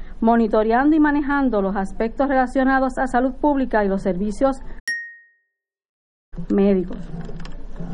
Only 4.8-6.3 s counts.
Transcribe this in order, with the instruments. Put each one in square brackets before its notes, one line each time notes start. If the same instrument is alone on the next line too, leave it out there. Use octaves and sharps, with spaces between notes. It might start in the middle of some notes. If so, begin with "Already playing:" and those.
[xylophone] A#6